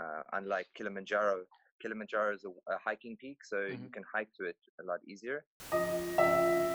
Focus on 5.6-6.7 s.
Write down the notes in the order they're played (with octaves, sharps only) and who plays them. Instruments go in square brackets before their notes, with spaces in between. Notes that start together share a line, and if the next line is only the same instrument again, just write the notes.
[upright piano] F3 D#5
F3 E5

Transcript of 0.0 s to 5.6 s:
Uh, unlike Kilimanjaro, Kilimanjaro is a, a hiking peak, so mm-hmm. you can hike to it a lot easier.